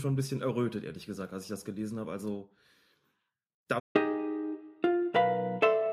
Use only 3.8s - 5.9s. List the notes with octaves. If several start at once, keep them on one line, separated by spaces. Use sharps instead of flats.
D#4 G4 G#4 D#5
F4
B1 A#4 B4 F5 B5
A4 D5 E5 C6